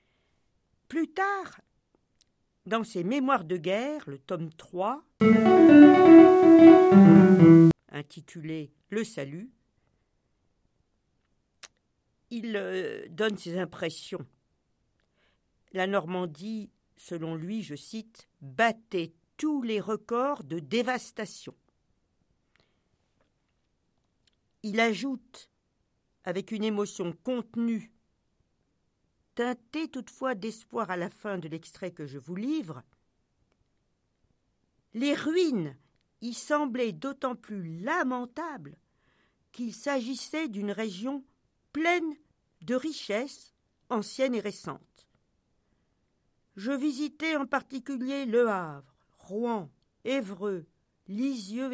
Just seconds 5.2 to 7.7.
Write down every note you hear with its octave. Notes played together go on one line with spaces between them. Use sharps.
A3
A3
F#4
E4
D4
F#4
F#4
E4
F#4
E4
E4
F#4
G3
E3
F#3
E3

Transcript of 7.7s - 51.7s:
intitulé Le salut, il euh, donne ses impressions. La Normandie, selon lui, je cite, battait tous les records de dévastation. Il ajoute, avec une émotion contenue, teintée toutefois d'espoir à la fin de l'extrait que je vous livre, les ruines y semblaient d'autant plus lamentables qu'il s'agissait d'une région pleine de richesses anciennes et récentes. Je visitai en particulier Le Havre, Rouen, Évreux, Lisieux